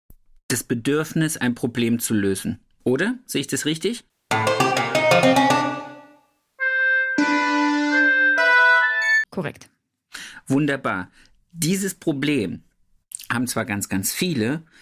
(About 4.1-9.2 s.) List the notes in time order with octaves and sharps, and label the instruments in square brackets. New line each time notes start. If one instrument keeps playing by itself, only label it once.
[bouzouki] A2
C5
G4
A#2
D#4
F3
C4
C#4
D4
[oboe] C5
[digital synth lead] D4 [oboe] B4
[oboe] C5
[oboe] B4 [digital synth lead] E5
[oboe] A5
[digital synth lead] C#7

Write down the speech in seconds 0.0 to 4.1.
das Bedürfnis, ein Problem zu lösen Oder? Sehe ich das richtig?